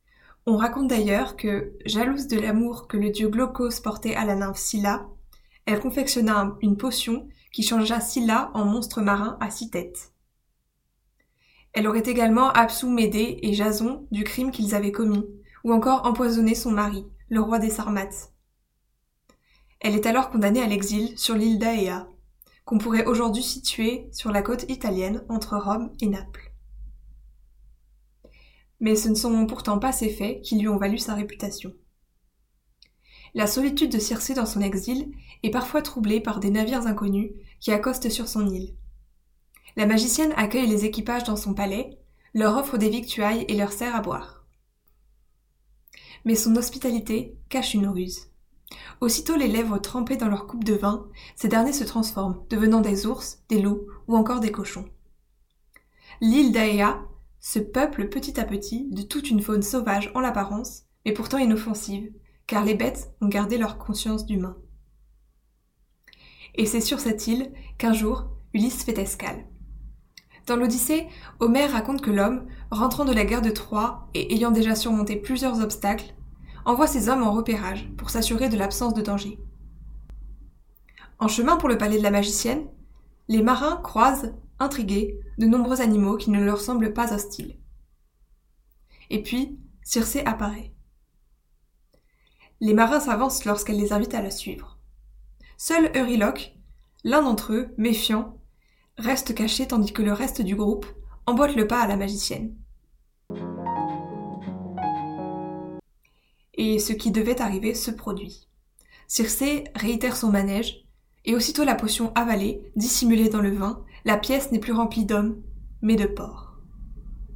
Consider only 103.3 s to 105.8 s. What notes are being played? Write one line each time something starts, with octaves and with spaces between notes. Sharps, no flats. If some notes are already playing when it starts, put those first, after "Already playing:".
Already playing: F2 G#3
F2
F3
A#5
D#3 G#5
D#3
G#3
F#2
F#2
F3
F#5
D#3 G#5
D#3
F#3